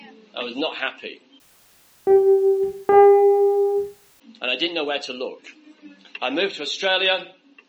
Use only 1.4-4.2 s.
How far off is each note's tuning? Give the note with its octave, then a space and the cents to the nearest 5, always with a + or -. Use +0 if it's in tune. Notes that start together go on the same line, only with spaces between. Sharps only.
G4 -15
G4 +45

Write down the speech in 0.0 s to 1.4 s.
I was not happy.